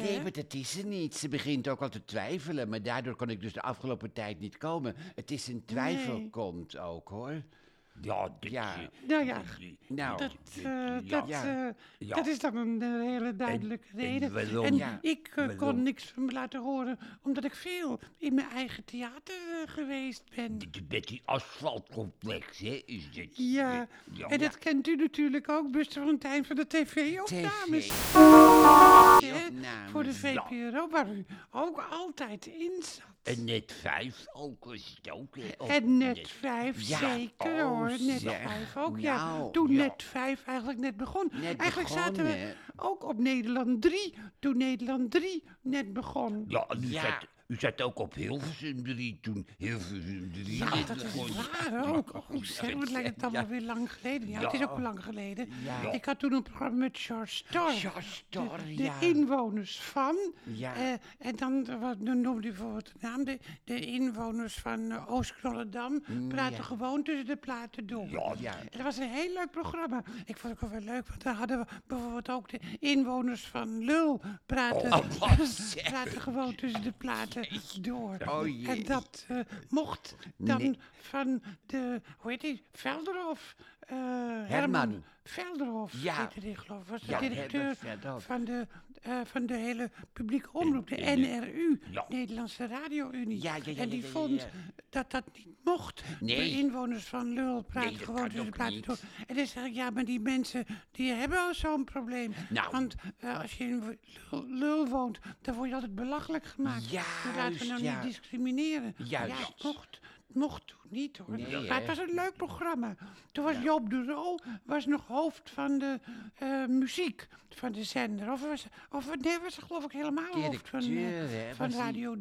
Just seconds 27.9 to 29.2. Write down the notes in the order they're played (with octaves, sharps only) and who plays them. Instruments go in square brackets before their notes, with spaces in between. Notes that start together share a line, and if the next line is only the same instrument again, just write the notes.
[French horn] D#4 [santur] F#4
[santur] A#3
A#4
D4
F#4
A#3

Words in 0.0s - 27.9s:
hè? Nee, maar dat is ze niet. Ze begint ook al te twijfelen, maar daardoor kon ik dus de afgelopen tijd niet komen. Het is een twijfel Nee. komt ook, hoor. Ja, dit, Ja. Nou ja, die- Nou, Dat, dit- eh, ja. dat, eh, Ja. dat is dan een eh, hele duidelijke en reden. waarom? En Ja. ik kon niks van me laten horen, omdat ik veel in mijn eigen theater geweest ben. dit- Met die asfaltcomplex, hè, is dit. Ja, Ja. en dat kent u natuurlijk ook, Buster Fontijn van de tv-opnames,